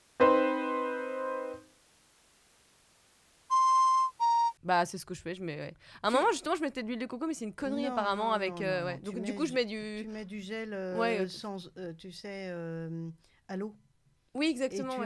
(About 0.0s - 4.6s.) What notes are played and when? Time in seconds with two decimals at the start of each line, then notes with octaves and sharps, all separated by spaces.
0.20 C4 D#4 B4 C5
3.51 C6
4.20 A#5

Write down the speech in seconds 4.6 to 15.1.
Bah, c'est ce que je fais. Je mets, ouais. À un Tu- moment, justement, je mettais de l'huile de coco, mais c'est une connerie Non, apparemment non, avec. euh, non, ouais. tu Donc, du coup, je mets du. Tu mets du gel euh, Ouais, sans, euh, tu sais, à l'eau. Oui, Et exactement. tu ouais.